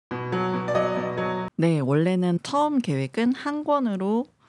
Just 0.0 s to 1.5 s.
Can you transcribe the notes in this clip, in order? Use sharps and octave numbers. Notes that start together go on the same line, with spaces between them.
B2
F#3
B2
D5
F#3 D#5
B2
F#3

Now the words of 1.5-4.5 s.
네, 원래는 처음 계획은 한 권으로